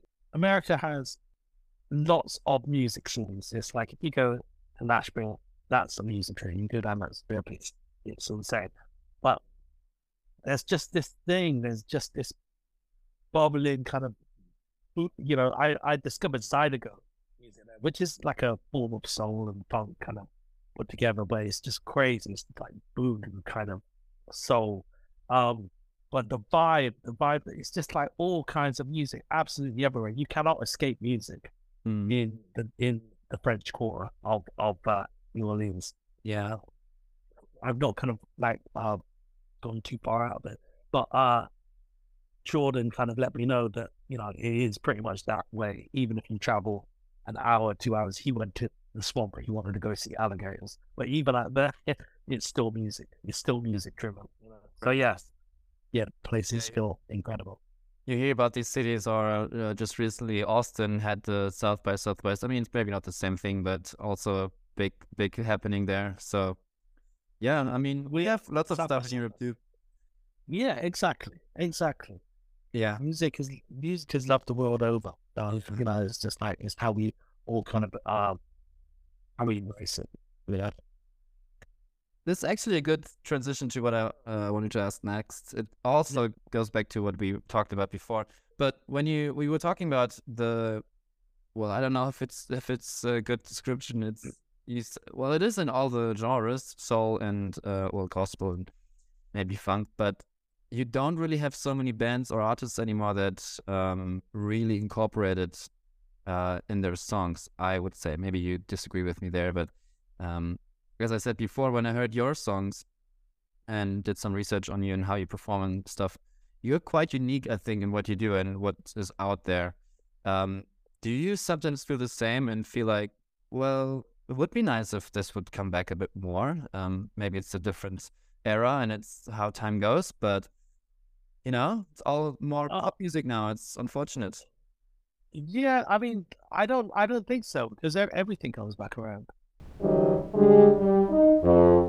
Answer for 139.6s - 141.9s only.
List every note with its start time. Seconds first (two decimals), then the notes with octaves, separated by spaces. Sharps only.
139.81 D2 D3 E3 F#3 G3 D#5
140.34 D3 G3 G#3
140.78 G3
141.09 D#4
141.42 F2